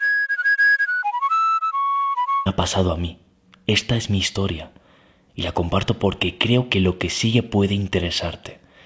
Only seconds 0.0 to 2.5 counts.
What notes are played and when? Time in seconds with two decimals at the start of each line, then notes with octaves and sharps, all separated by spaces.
0.01 G#6
0.29 G#6
0.38 F#6
0.44 G#6
0.58 G#6
0.79 G#6
0.87 F#6
1.04 G#5
1.13 B5
1.21 C#6
1.30 E6
1.61 E6
1.73 C#6
2.16 B5
2.27 C#6